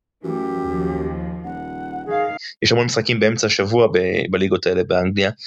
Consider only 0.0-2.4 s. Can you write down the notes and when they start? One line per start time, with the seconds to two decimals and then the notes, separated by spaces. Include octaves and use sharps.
0.24 F#2 E3 A3 G4
0.63 D#2 F3
1.44 D#1 F#5
2.06 D#3 G#4 F5